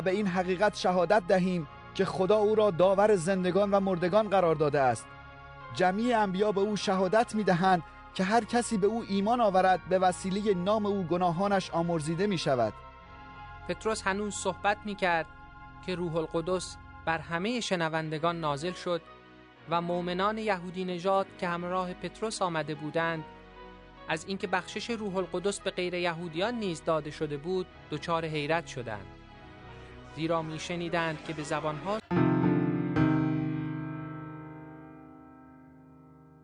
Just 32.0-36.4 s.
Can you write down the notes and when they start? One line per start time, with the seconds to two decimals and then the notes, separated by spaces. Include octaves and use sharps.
32.11 F3
32.16 C3 D#3
32.42 D3 F3
32.96 C3 D#3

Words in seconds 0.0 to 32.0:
به این حقیقت شهادت دهیم که خدا او را داور زندگان و مردگان قرار داده است. جمیع انبیا به او شهادت می‌دهند که هر کسی به او ایمان آورد به وسیله نام او گناهانش آمرزیده می شود پتروس هنوز صحبت می کرد که روح القدس بر همه شنوندگان نازل شد و مؤمنان یهودی نژاد که همراه پتروس آمده بودند از اینکه بخشش روح القدس به غیر یهودیان نیز داده شده بود دچار حیرت شدند. زیرا میشنیدند که به زبانها